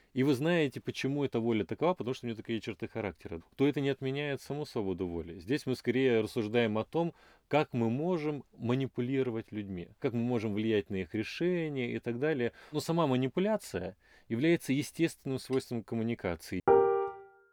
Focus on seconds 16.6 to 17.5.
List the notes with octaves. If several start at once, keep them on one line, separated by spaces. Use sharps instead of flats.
G4 A#4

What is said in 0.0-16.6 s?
И вы знаете, почему эта воля такова, потому что у нее такие черты характера. То это не отменяет саму свободу воли. Здесь мы скорее рассуждаем о том, как мы можем манипулировать людьми, как мы можем влиять на их решения и так далее. Но сама манипуляция является естественным свойством коммуникации.